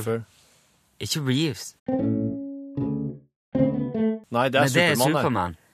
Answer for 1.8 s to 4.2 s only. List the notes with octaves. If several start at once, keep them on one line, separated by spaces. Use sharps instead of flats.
C4
A#1 A2 C#4
D2 C#3
D2 C#3 C4
C4
B3
A3